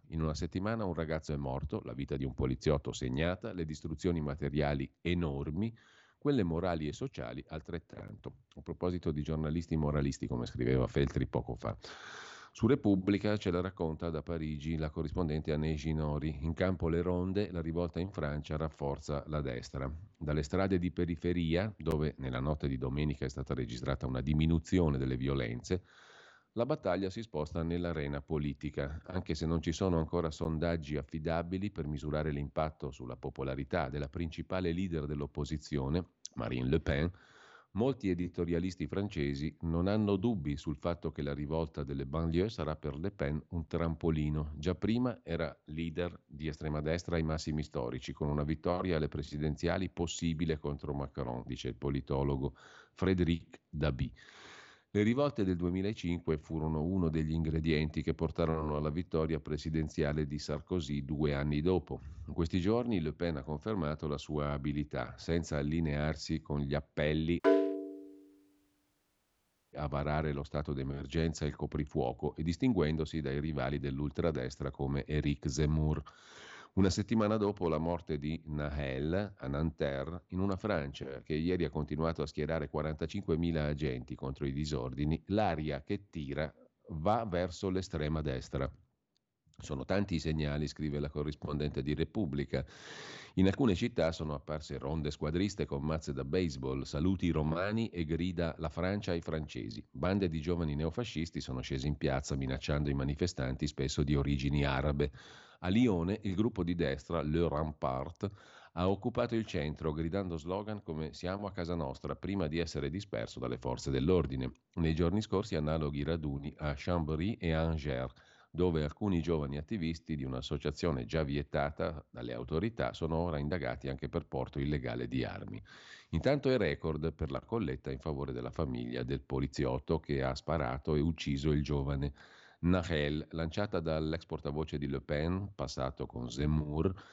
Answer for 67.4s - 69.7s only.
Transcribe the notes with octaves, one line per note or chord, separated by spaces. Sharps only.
D4 G4 A4 A#4 E5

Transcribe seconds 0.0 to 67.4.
In una settimana un ragazzo è morto, la vita di un poliziotto segnata, le distruzioni materiali enormi, quelle morali e sociali altrettanto. A proposito di giornalisti moralisti, come scriveva Feltri poco fa. Su Repubblica ce la racconta da Parigi la corrispondente Anne Ginori. In campo le ronde, la rivolta in Francia rafforza la destra. Dalle strade di periferia, dove nella notte di domenica è stata registrata una diminuzione delle violenze, la battaglia si sposta nell'arena politica, anche se non ci sono ancora sondaggi affidabili per misurare l'impatto sulla popolarità della principale leader dell'opposizione, Marine Le Pen. Molti editorialisti francesi non hanno dubbi sul fatto che la rivolta delle banlieue sarà per Le Pen un trampolino. Già prima era leader di estrema destra ai massimi storici, con una vittoria alle presidenziali possibile contro Macron, dice il politologo Frédéric Dabi. Le rivolte del 2005 furono uno degli ingredienti che portarono alla vittoria presidenziale di Sarkozy due anni dopo. In questi giorni Le Pen ha confermato la sua abilità, senza allinearsi con gli appelli